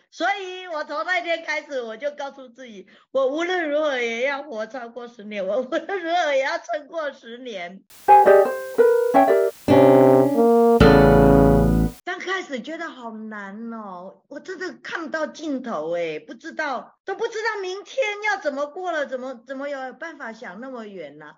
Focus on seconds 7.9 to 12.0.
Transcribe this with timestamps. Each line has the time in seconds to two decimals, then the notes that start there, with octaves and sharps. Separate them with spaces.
8.08 G4 C5 G#5
8.25 G4 G#4 D5 D#5
8.45 C5
8.78 A#4 B4
9.14 C#4 C#5 E5 G5
9.27 G4 A#4 D5 E5
9.68 C3 C#4 D4
10.36 A#3
10.80 A1 C#3 B3 A4 D5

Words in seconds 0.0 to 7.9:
所以我从那天开始，我就告诉自己，我无论如何也要活超过十年，我无论如何也要撑过十年。